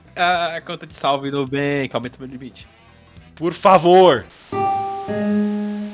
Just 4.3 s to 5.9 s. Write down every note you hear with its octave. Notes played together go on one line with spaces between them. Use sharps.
G4
G#3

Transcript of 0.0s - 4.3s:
Ah, conta de salve Nubank, aumenta meu limite. Por favor.